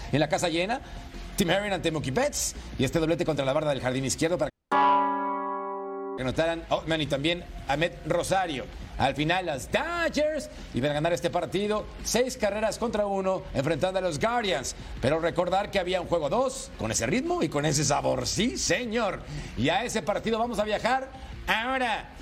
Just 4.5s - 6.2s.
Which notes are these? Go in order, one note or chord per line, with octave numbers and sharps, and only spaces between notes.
G3 C#4 B5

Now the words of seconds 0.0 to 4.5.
En la casa llena. Tim Herring ante Mookie Betts y este doblete contra la barda del jardín izquierdo para